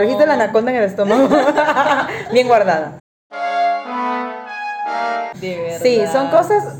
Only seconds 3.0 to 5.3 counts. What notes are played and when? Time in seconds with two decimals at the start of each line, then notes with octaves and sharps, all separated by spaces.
3.32 G#3 D4 C#5 F5
3.85 A3 B3
4.46 G#5
4.86 G3 A3 A#3 D#4 A#4 F5